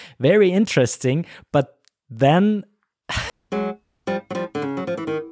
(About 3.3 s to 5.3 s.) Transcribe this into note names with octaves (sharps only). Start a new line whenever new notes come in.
F#3 G#3
F3 G3
F#3
F3 G3
D3
C#3
F#3
F3
E3
D#3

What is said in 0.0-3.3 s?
very interesting but then